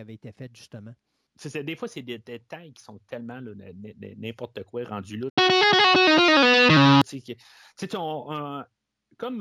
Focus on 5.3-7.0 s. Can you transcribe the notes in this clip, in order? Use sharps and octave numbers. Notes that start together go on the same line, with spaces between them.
F#4
F#4
G#4
F#4
G#4
F#4
F#4
D#4
F4
D#4
C#4
B3
D#3
C#3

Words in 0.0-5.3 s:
avait été fait justement. C'est- des fois, c'est des détails qui sont tellement n'importe quoi rendu là.